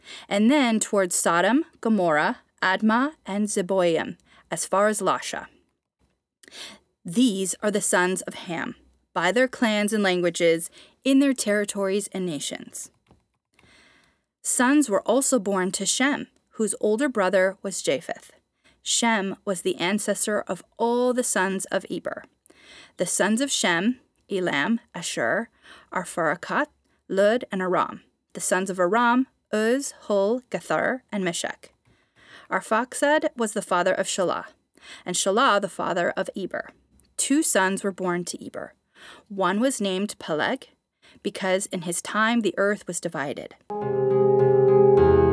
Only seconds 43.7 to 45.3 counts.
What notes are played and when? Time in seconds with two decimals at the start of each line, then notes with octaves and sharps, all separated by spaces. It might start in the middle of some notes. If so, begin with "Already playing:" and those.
Already playing: G#3
43.81 C3
44.10 G#3
44.39 C3
44.68 G#3
44.97 E2